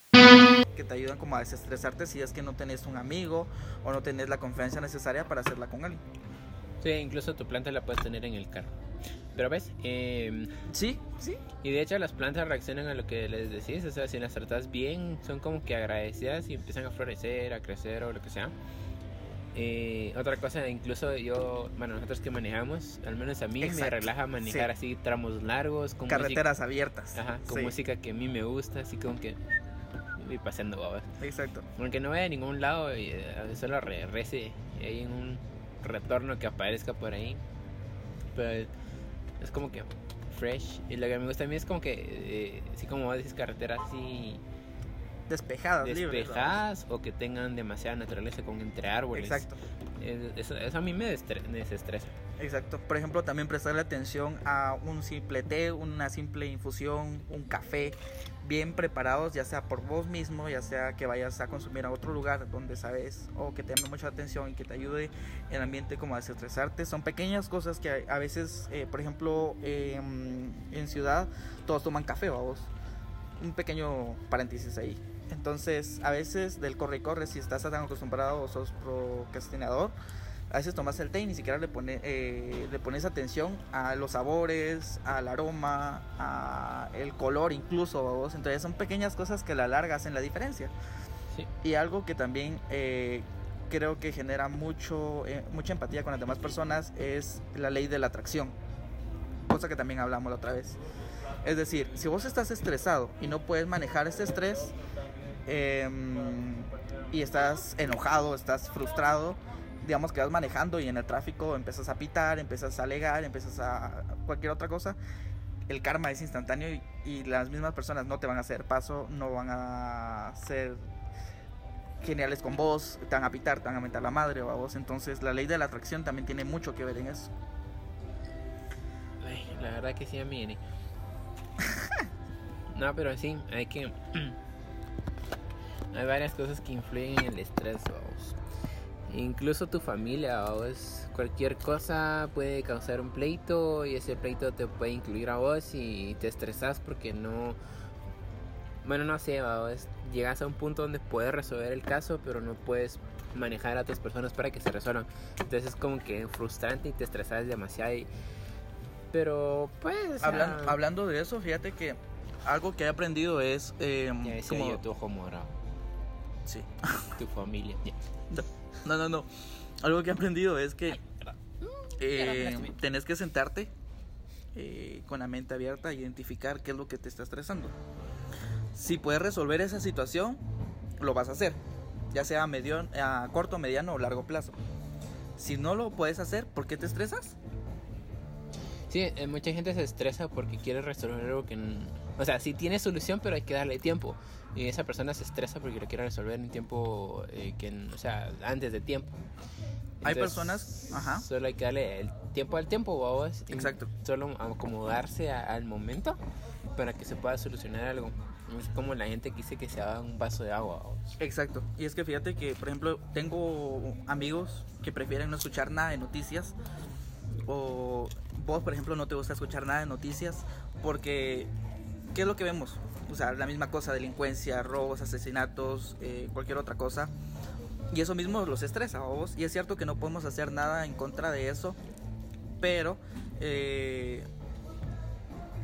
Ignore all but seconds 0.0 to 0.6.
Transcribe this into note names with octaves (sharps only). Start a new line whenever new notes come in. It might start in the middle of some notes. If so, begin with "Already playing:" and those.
B3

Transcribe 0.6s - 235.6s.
que te ayudan como a desestresarte si es que no tenés un amigo o no tenés la confianza necesaria para hacerla con alguien. Sí, incluso tu planta la puedes tener en el carro. Pero ves, Eh, Sí, sí. y de hecho las plantas reaccionan a lo que les decís, o sea, si las tratas bien, son como que agradecidas y empiezan a florecer, a crecer o lo que sea. Eh, otra cosa, incluso yo, bueno, nosotros que manejamos, al menos a mí me relaja manejar así tramos largos, con Carreteras abiertas. ajá, con Sí, música que a mí me gusta, así como que voy paseando babas. Exacto. Aunque no vaya a ningún lado, y, eh, solo re- rece y hay un retorno que aparezca por ahí. Pero es como que fresh. Y lo que me gusta a mí es como que, eh, así como vos decís, carreteras así Despejadas, libres. despejadas o que tengan demasiada naturaleza con entre árboles. Exacto. Eso, eso a mí me desestresa. Exacto. Por ejemplo, también prestarle atención a un simple té, una simple infusión, un café, bien preparados, ya sea por vos mismo, ya sea que vayas a consumir a otro lugar donde sabes o que te llame mucha atención y que te ayude en el ambiente como a desestresarte. Son pequeñas cosas que a veces, eh, por ejemplo, em, en ciudad todos toman café, vos. Un pequeño paréntesis ahí. Entonces, a veces del corre y corre, si estás tan acostumbrado o sos procrastinador, a veces tomas el té y ni siquiera le, pone, eh, le pones atención a los sabores, al aroma, a el color incluso, ¿vos? Entonces son pequeñas cosas que a la larga hacen la diferencia. Y algo que también eh, creo que genera mucho, eh, mucha empatía con las demás personas es la ley de la atracción. Cosa que también hablamos la otra vez. Es decir, si vos estás estresado y no puedes manejar ese estrés em, y estás enojado, estás frustrado, digamos que vas manejando y en el tráfico empiezas a pitar, empiezas a alegar, empiezas a cualquier otra cosa, el karma es instantáneo y, las mismas personas no te van a hacer paso, no van a ser geniales con vos, te van a pitar, te van a mentar la madre o a vos. Entonces la ley de la atracción también tiene mucho que ver en eso. la verdad que sí, mí. No, pero sí, hay que... hay varias cosas que influyen en el estrés, vamos. Incluso tu familia es cualquier cosa puede causar un pleito y ese pleito te puede incluir a vos y te estresas porque no bueno no sé vos llegas a un punto donde puedes resolver el caso pero no puedes manejar a otras personas para que se resuelvan. Entonces es como que frustrante y te estresas demasiado pero pues hablando, hablando de eso fíjate que algo que he aprendido es eh, como yo tu ojo morado sí tu familia no, no, no. Algo que he aprendido es que eh, tenés que sentarte eh, con la mente abierta e identificar qué es lo que te está estresando. Si puedes resolver esa situación, lo vas a hacer, ya sea a, medio, a corto, mediano o largo plazo. Si no lo puedes hacer, ¿por qué te estresas? Sí, eh, mucha gente se estresa porque quiere resolver algo que... O sea, sí tiene solución, pero hay que darle tiempo. Y esa persona se estresa porque lo quiere resolver en tiempo eh, que... O sea, antes de tiempo. hay personas... Ajá. Solo hay que darle el tiempo al tiempo, vos. Exacto. Solo acomodarse al momento para que se pueda solucionar algo. Es como la gente que dice que se haga un vaso de agua. Exacto. Y es que fíjate que, por ejemplo, tengo amigos que prefieren no escuchar nada de noticias o vos, por ejemplo, no te gusta escuchar nada de noticias porque ¿qué es lo que vemos? O sea, la misma cosa, delincuencia, robos, asesinatos, eh, cualquier otra cosa. Y eso mismo los estresa, vos. Y es cierto que no podemos hacer nada en contra de eso, pero eh,